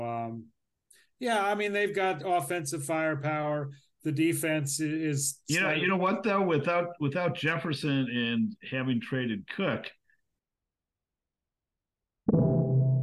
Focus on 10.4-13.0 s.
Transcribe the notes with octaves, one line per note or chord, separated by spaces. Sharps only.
G#3
E3
C3